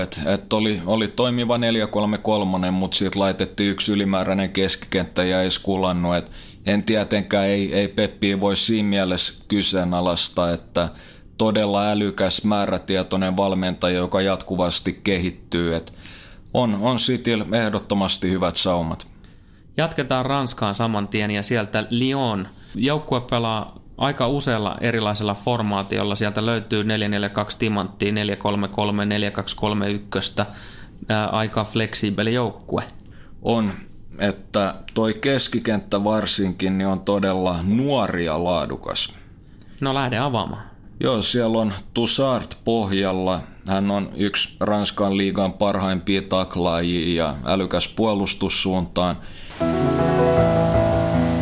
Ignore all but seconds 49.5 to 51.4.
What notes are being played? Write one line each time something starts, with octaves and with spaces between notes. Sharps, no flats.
E2 E4
F#4
C#3
E4
E3 E4
F#4
E2 B4
E5
A1 E5
E3
A1 E5
A1
E2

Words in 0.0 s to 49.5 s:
että et oli, oli toimiva 4-3-3, mutta siitä laitettiin yksi ylimääräinen keskikenttä ja ei skulannut. Et en tietenkään, ei, ei Peppiä voi siinä mielessä kyseenalaista, että todella älykäs, määrätietoinen valmentaja, joka jatkuvasti kehittyy. Et on, on Cityl ehdottomasti hyvät saumat. Jatketaan Ranskaan saman tien ja sieltä Lyon. Joukkue pelaa aika usealla erilaisella formaatiolla. Sieltä löytyy 442 timanttia, 433, 4231. Aika fleksibeli joukkue. On, että toi keskikenttä varsinkin niin on todella nuori ja laadukas. No lähde avaamaan. Joo, siellä on Tussard pohjalla. Hän on yksi Ranskan liigan parhaimpia taklaajia ja älykäs puolustussuuntaan.